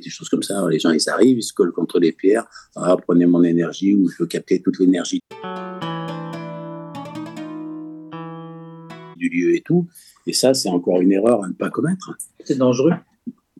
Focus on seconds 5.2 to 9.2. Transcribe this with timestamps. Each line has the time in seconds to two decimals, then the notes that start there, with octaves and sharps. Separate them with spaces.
5.31 G4 A4
5.44 F#3
5.56 F4 G4
5.82 E3 C#4 D#4
6.08 C4 D4
6.33 D4 E4
6.95 C#4
7.05 D4
7.15 D#4
7.26 E4
7.37 D#4 F4
8.13 E3
8.90 E4 F#4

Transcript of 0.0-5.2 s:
des choses comme ça. les gens, ils arrivent, ils se collent contre les pierres. Ah, prenez mon énergie ou je veux capter toute l'énergie